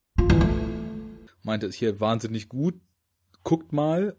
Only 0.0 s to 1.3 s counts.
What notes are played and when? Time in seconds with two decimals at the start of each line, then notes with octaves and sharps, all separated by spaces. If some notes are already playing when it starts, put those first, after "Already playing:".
0.18 F4
0.30 E3
0.41 A3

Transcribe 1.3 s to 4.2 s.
meinte, hier wahnsinnig gut, guckt mal.